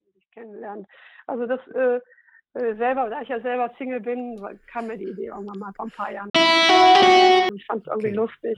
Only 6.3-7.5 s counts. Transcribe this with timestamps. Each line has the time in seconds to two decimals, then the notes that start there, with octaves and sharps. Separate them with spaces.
6.36 E4
6.69 F#4
6.95 G4
7.03 F#4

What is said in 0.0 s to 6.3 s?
Und ich kennenlernt. Also das äh, äh, selber, da ich ja selber Single bin, kam mir die Idee irgendwann mal vor ein paar Jahren